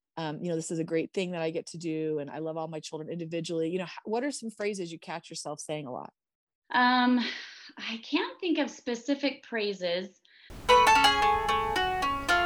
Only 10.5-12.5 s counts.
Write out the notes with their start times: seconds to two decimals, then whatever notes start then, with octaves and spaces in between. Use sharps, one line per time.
10.69 A3 B4 B5
10.87 A4 A5
10.95 C#4
11.04 G#4 G#5
11.22 A3
11.49 A3
11.76 F#4
12.02 C#4
12.29 A3 F4 F5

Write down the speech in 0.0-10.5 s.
um, you know, this is a great thing that I get to do, and I love all my children individually. You know, what are some phrases you catch yourself saying a lot? Um, I can't think of specific phrases.